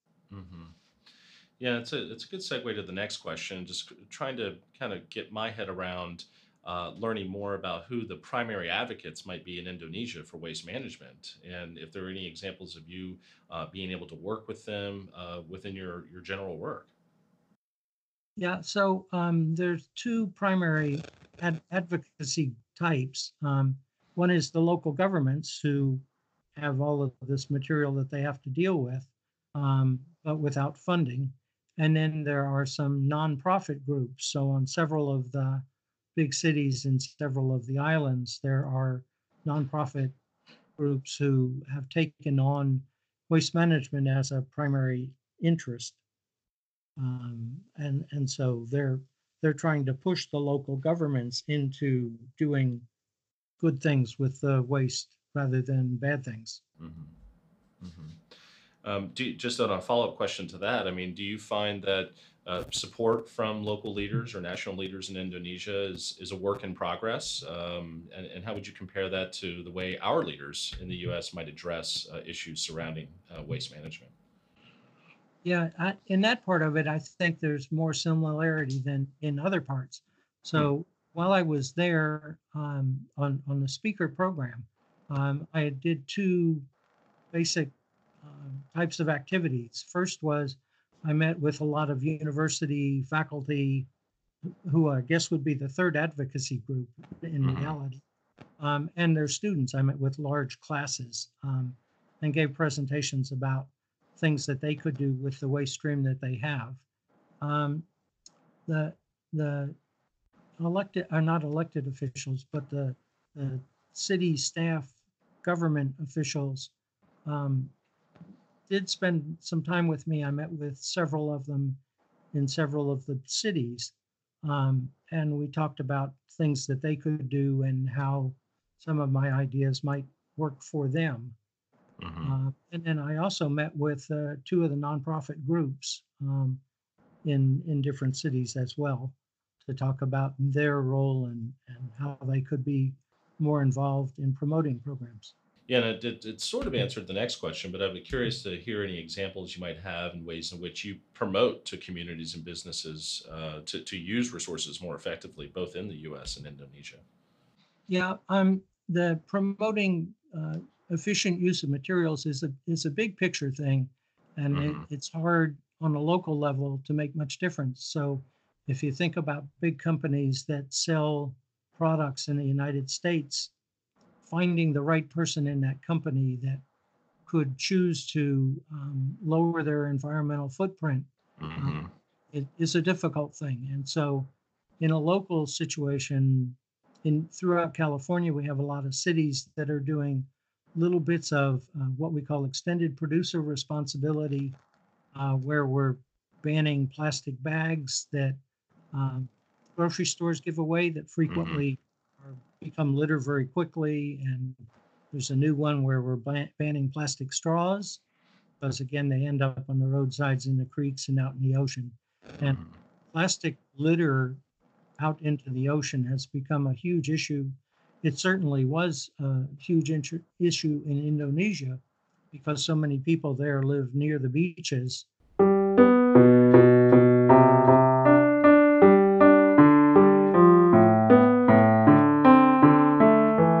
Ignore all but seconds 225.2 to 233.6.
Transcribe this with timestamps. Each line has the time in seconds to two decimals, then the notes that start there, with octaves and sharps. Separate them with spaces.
225.39 G3
225.78 B3
226.15 B2
226.54 B2
226.92 B2
227.29 C3
227.68 C3
228.05 D4
228.44 D4
228.82 G3
229.20 D4
229.58 D3
229.96 G3
230.34 F3
230.73 A2
231.10 B3
231.48 A2
231.87 D3
232.25 C4
232.62 D3
233.00 A3
233.38 E3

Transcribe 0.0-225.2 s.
Mm-hmm. Yeah, it's a it's a good segue to the next question. Just trying to kind of get my head around uh, learning more about who the primary advocates might be in Indonesia for waste management, and if there are any examples of you uh, being able to work with them uh, within your your general work. Yeah, so um, there's two primary advocacy types. Um, one is the local governments who have all of this material that they have to deal with, um, but without funding. and then there are some nonprofit groups. So on several of the big cities and several of the islands, there are nonprofit groups who have taken on waste management as a primary interest. Um, and and so they're they're trying to push the local governments into doing good things with the waste rather than bad things. Mm-hmm. Mm-hmm. Um, do, just on a follow up question to that, I mean, do you find that uh, support from local leaders or national leaders in Indonesia is, is a work in progress? Um, and, and, how would you compare that to the way our leaders in the U.S. might address uh, issues surrounding uh, waste management? Yeah, I, in that part of it, I think there's more similarity than in other parts. So hmm. while I was there um, on on the speaker program, um, I did two basic um, types of activities. First was I met with a lot of university faculty, who I guess would be the third advocacy group in mm-hmm. reality, um, and their students. I met with large classes um, and gave presentations about things that they could do with the waste stream that they have. Um, the the elected are not elected officials, but the, the city staff, government officials um, did spend some time with me. I met with several of them in several of the cities, um, and we talked about things that they could do and how some of my ideas might work for them. Mm-hmm. Uh, and then I also met with uh, two of the nonprofit groups um, in in different cities as well to talk about their role and, and how they could be more involved in promoting programs. Yeah, and it, it, it, sort of answered the next question, but I'd be curious to hear any examples you might have and ways in which you promote to communities and businesses uh, to, to use resources more effectively, both in the U.S. and Indonesia. Yeah, um, the promoting uh, efficient use of materials is a is a big picture thing, and mm-hmm. it, it's hard on a local level to make much difference. So, if you think about big companies that sell products in the United States finding the right person in that company that could choose to um, lower their environmental footprint mm-hmm. uh, it is a difficult thing. And so, in a local situation, in throughout California, we have a lot of cities that are doing little bits of uh, what we call extended producer responsibility, uh, where we're banning plastic bags that um, grocery stores give away that frequently mm-hmm become litter very quickly. And there's a new one where we're ban- banning plastic straws because, again, they end up on the roadsides, in the creeks, and out in the ocean. And mm-hmm. plastic litter out into the ocean has become a huge issue. It certainly was a huge int- issue in Indonesia because so many people there live near the beaches.